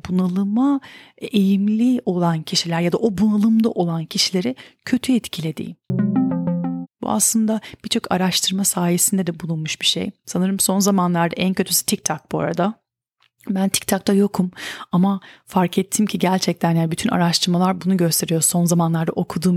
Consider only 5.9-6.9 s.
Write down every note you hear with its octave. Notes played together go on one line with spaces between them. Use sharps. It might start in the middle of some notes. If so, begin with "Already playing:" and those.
Already playing: C3 F#3
G#3
C4
F3
F3
C4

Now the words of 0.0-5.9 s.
bunalıma eğimli olan kişiler ya da o bunalımda olan kişileri kötü etkilediği.